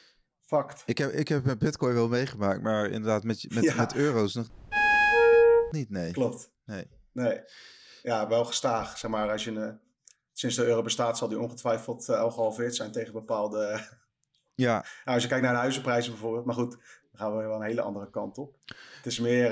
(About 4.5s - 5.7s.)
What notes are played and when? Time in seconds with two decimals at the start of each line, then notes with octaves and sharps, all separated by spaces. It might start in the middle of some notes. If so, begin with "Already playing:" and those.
4.73 G#5
5.11 A#4